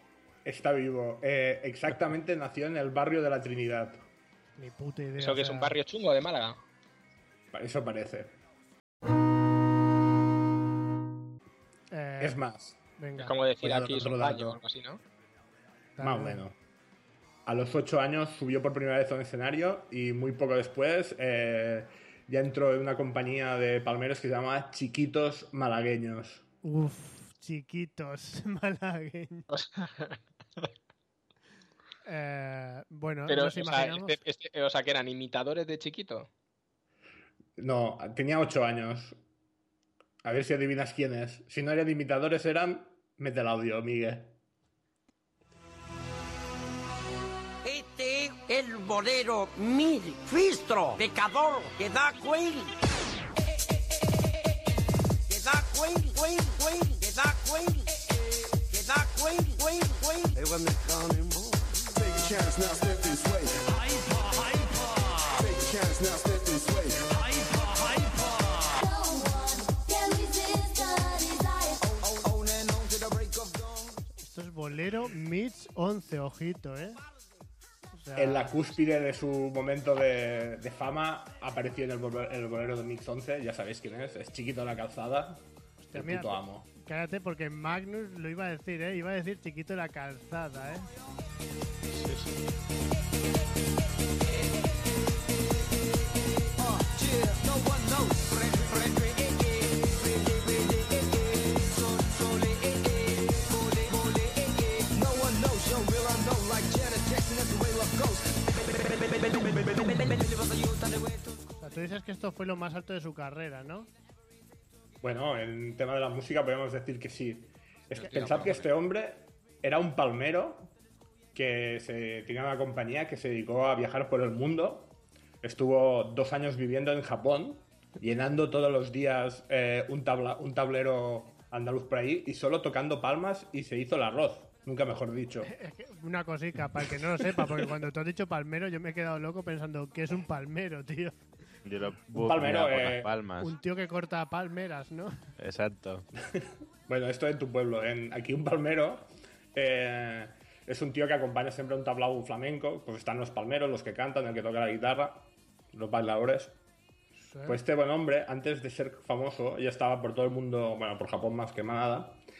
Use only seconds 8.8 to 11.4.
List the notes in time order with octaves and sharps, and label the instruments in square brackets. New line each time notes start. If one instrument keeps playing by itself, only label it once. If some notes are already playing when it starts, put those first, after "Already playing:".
[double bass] B2 D#4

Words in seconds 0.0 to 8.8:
Está vivo. Eh, exactamente nació en el barrio de la Trinidad. Ni puta idea. Eso o que es un barrio chungo de Málaga. Eso parece.